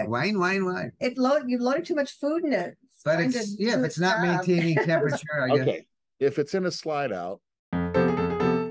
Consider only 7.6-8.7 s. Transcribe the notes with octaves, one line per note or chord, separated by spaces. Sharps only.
F2
C3 F3 B3 A4 C5
G#4
F2 A4
G#4
C3 F3 B3 A4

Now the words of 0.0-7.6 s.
wine, wine, wine. It load you've loaded too much food in it. It's but it's yeah, if it's not maintaining temperature, I guess. Okay. If it's in a slide out,